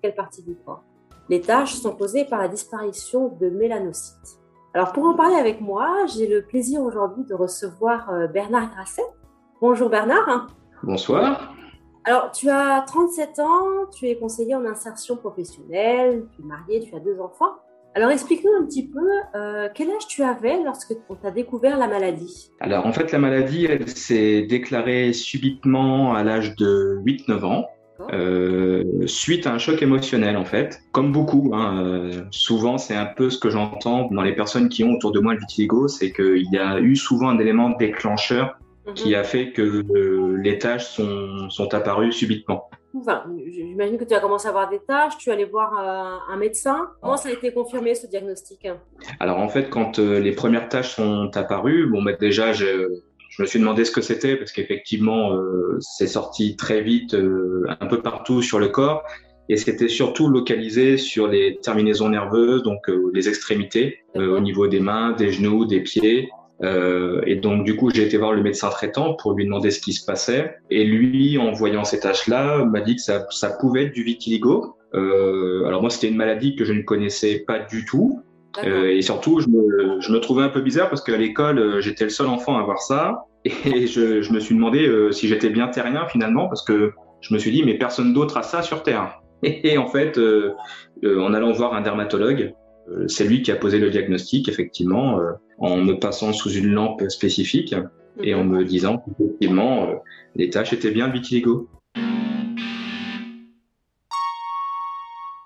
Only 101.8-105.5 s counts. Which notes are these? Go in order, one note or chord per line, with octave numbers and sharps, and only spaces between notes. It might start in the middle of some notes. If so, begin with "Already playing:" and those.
C#2 A#3 F#4
G3 B3
A#5 C#6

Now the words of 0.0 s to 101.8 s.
quelle partie du corps. Les taches sont causées par la disparition de mélanocytes. Alors pour en parler avec moi, j'ai le plaisir aujourd'hui de recevoir euh, Bernard Grasset. Bonjour Bernard. Bonsoir. Alors tu as 37 ans, tu es conseiller en insertion professionnelle, tu es marié, tu as deux enfants. Alors explique-nous un petit peu euh, quel âge tu avais lorsque tu as découvert la maladie? Alors en fait la maladie elle s'est déclarée subitement à l'âge de 8-9 ans. Euh, suite à un choc émotionnel en fait, comme beaucoup. Hein, euh, souvent, c'est un peu ce que j'entends dans les personnes qui ont autour de moi le vitiligo, c'est qu'il y a eu souvent un élément déclencheur qui mhm. a fait que euh, les tâches sont, sont apparues subitement. Enfin, J'imagine que tu as commencé à avoir des tâches, tu allais voir un médecin. Comment ça a été confirmé ce diagnostic? Alors en fait, quand les premières tâches sont apparues, bon, bah, déjà, je, je me suis demandé ce que c'était parce qu'effectivement, euh, c'est sorti très vite euh, un peu partout sur le corps et c'était surtout localisé sur les terminaisons nerveuses, donc euh, les extrémités, au niveau des mains, des genoux, des pieds. et donc du coup, j'ai été voir le médecin traitant pour lui demander ce qui se passait. Et lui, en voyant ces taches-là, m'a dit que ça, ça pouvait être du vitiligo. alors moi, c'était une maladie que je ne connaissais pas du tout. Euh, et surtout, je me, je me, trouvais un peu bizarre parce qu'à l'école, euh, j'étais le seul enfant à avoir ça. Et je, je me suis demandé euh, si j'étais bien terrien finalement parce que je me suis dit, mais personne d'autre a ça sur Terre. Et, en fait, en allant voir un dermatologue, c'est lui qui a posé le diagnostic, effectivement, en me passant sous une lampe spécifique et en me disant qu'effectivement, les tâches étaient bien vitiligo.